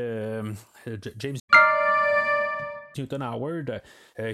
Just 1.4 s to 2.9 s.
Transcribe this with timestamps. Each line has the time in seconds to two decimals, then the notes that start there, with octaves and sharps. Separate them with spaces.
1.53 D5 D#5 A#5 D6 F6 C7